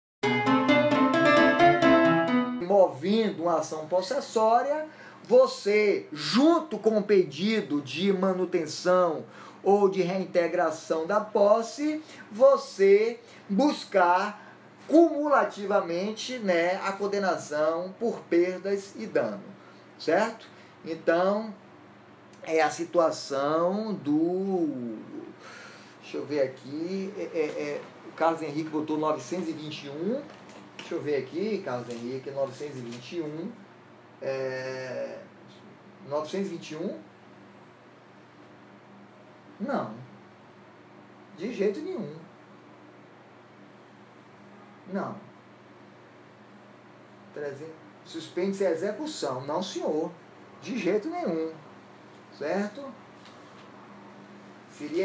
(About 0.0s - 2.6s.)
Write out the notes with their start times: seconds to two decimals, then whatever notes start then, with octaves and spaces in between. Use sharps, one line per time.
0.23 B2 G#4
0.46 A3 C4
0.68 B2 D4
0.91 A3 D4
0.94 C4
1.13 D3 E4
1.25 D4
1.37 A3 C4 E4
1.59 D3 F4
1.82 A3 C4 E4
2.05 E3
2.28 B3